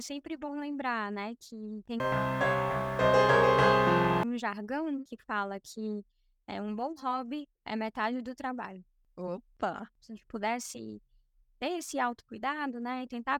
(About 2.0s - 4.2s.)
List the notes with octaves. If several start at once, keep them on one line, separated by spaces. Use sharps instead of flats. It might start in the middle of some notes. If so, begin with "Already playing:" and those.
Already playing: C3 C5 D#5
C2
C3 C#5 F5
C2
C2 C5 D#5
G#4 C5
C2 A#4 C#5
G#4 C5
C2 G#4 C5
F3